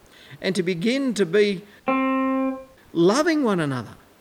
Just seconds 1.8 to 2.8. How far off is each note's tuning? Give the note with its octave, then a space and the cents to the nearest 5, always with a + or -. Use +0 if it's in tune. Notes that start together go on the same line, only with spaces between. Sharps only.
C4 +20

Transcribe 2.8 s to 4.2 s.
loving one another